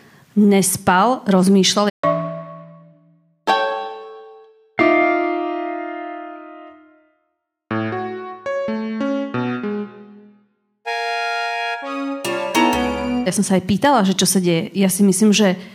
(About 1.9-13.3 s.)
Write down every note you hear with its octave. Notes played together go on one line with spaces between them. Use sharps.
E3 D4 D5 E5 C#6
A4 C#5 G5
D#4 F4 E5 F5 D6
A2
F#4
C#5
A3
C#4
B2
G#3
A#4 F5 G#5
C#4 D#6
G3 F4 C#5 A5 F6
B3 C#4 D#4 E4 A4 A#5
C#2 B3 C#4 D7